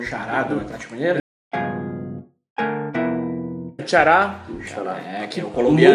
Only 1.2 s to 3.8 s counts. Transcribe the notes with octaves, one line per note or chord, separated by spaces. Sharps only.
C#2 G2 B2 F3 G#4 F5
D3 A3 A#4 G#5
F2 C3 B3 E4 A#4 E5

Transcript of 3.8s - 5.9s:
do Tchará, É, que é o colombiano.